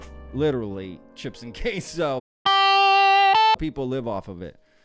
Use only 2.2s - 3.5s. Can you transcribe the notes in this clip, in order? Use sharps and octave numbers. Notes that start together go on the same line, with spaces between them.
G4
A4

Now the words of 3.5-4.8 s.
People live off of it.